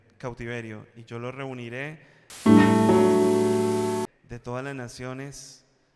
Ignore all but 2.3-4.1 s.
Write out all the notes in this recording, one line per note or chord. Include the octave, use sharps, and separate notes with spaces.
A2 G3 A3 D4
F#3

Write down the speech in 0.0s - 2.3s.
cautiverio y yo los reuniré